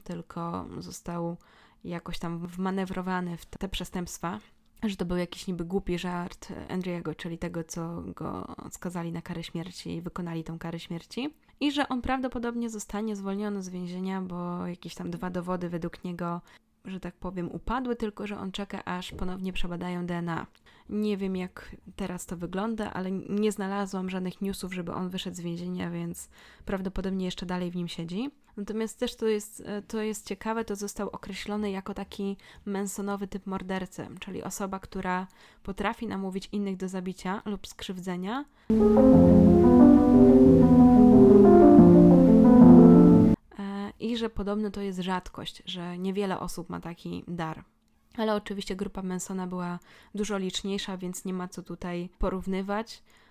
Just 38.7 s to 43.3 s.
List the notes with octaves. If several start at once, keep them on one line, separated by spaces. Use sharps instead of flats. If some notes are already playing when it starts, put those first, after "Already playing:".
Already playing: A3
G#4
C4
F2
G#3
F4
B3
D4
B3
C3
C4
E2
B3
B3
G#3
C3
G#3
F4
D4
F3
D4
C4
A3
B3
F3
A4
D4
A2